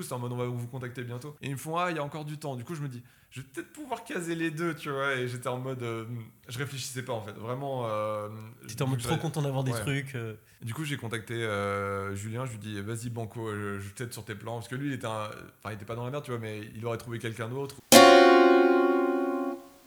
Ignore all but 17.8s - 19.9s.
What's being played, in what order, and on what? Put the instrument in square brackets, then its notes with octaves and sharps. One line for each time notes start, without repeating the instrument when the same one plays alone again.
[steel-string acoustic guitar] C4 C#4 F4 F#4